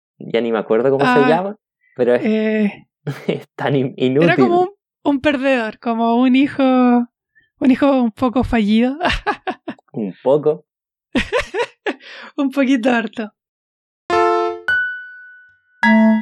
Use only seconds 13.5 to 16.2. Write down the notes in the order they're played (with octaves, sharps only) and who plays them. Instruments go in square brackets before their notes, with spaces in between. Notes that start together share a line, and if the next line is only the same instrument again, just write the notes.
[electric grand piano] F4 A4
F#6
[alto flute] A3 [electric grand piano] A#5 G#6 B6